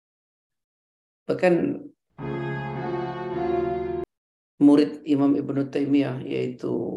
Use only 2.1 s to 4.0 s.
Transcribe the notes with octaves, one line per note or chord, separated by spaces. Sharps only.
C#2 C#3 F3 A3 G#4
C#3 F3 A3 F#4
D#2 C#3 F#3 F4